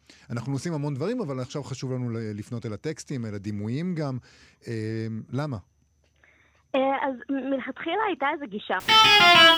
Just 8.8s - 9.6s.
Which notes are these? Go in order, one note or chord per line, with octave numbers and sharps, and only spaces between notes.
A4
G#4
F4
E4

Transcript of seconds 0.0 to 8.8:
אנחנו עושים המון דברים, אבל עכשיו חשוב לנו לפנות אל הטקסטים, אל הדימויים גם. אה, למה? אז מלכתחילה הייתה איזו גישה